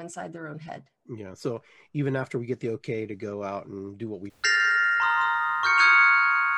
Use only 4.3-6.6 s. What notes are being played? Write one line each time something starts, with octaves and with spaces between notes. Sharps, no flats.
F6 G6 A6 A#6 C7 F7
A#5 C6 D#6
D#6
C#6 F6 G6 C#7
D#6 F#6 G#6 C#7 D#7 F7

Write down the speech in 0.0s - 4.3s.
inside their own head. Yeah. So even after we get the okay to go out and do what we